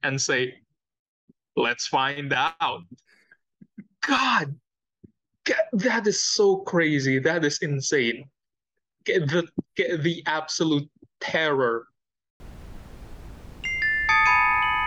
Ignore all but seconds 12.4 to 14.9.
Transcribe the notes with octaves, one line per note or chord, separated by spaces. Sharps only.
C7 F7
A6
A5 D#6 G#6 A6 C#7 D7
G#5 B5 G#6 C#7 D#7
F#7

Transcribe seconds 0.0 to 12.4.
and say, let's find out. God, that is so crazy. That is insane. The the absolute terror.